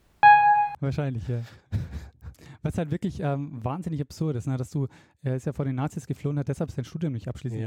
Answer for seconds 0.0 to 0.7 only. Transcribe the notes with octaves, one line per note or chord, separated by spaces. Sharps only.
G#5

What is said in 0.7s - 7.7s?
Wahrscheinlich, ja. Was halt wirklich ähm, wahnsinnig absurd ist, ne? dass du, er ist ja vor den Nazis geflohen, hat deshalb sein Studium nicht abschließen Ja.